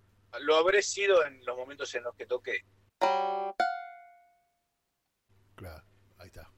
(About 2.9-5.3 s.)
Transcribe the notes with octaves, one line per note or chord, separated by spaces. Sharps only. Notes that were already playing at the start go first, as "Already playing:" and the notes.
F#3 G3
F5 F#5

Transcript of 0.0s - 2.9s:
lo habré sido en los momentos en los que toqué.